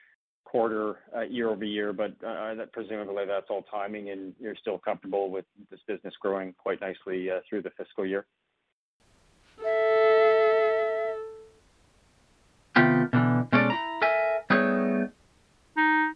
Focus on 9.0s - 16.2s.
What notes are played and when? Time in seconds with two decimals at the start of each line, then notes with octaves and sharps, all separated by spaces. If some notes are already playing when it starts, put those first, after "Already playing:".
9.64 A4 E5
12.76 C3 D#3 A3 B3 F4 G4
13.13 B2 D3 E3
13.52 B2 G#3 C#4 A4 D5
13.70 E4 A#5
14.02 A4 A#4 E5 G#5
14.50 G3 A3 B3 D#4 G#4 C#5
15.77 D#4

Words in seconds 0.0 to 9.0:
quarter uh, year-over-year, but uh, uh, that presumably that's all timing and you're still comfortable with this business growing quite nicely through the fiscal year.